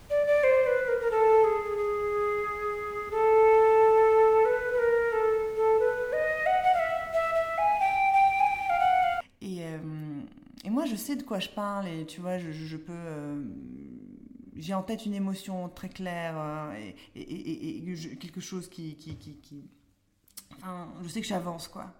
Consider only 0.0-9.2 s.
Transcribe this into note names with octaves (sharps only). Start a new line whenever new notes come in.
D5
D5
C5
B4
A#4
A#4
A4
G#4
G#4
A4
B4
B4
A#4
A4
A4
B4
D#5
F#5
F#5
F5
E5
E5
E5
G#5
G5
G5
G#5
G5
F5
F#5
F5